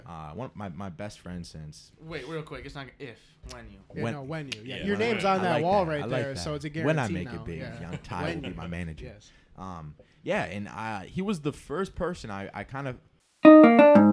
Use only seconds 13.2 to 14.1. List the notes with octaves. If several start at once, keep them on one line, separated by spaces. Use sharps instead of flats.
D#4
A#3
D4
G#2